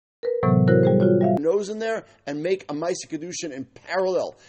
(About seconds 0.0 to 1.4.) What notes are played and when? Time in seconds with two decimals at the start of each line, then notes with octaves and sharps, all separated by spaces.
0.23 A#4 B4
0.43 A2 C3 E3 F#3 B3
0.68 E4 F#4 A4 A#4 C5 C#5
0.83 G3 G#4 C5
1.00 F4 F#4 C#5
1.21 G3 E5 F5